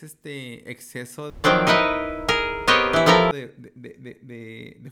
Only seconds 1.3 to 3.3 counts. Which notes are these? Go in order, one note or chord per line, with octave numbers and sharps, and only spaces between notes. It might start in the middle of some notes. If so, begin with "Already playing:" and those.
D#3 F3 F#3 C4 D5
D#4 E4 A#4 B4 D#5
G#4 A#4
B3 C4 G4 A#4 C#5 D#5
E3 E4
F3 E4 A4 A#4 A#5